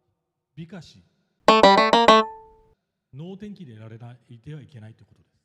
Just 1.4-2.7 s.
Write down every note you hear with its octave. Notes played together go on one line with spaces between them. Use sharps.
A3
G3
A3
A#3
A3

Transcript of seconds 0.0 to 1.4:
美化し